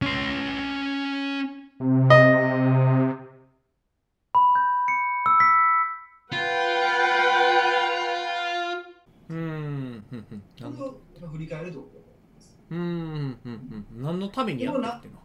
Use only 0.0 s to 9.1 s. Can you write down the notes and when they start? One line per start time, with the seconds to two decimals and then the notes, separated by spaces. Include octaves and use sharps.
0.02 C#4 C6
1.80 C3
2.10 D#5
4.35 B5
4.55 G6
4.88 C#7
5.26 E6
5.40 B6
6.32 F4 B4 F#5 G5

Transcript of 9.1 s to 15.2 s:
うん。それを振り返るとうんうんうん何のためにやってっての？